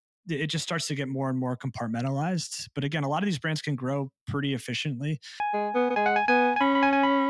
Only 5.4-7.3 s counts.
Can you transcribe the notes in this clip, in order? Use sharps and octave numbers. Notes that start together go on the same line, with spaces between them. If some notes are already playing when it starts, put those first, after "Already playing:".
Already playing: G#5
G#3
B3
B3
G#3 G#5
F#5
G#5
B3 G#5
G#5
C#4 B5
B5
G#5
G#5
B5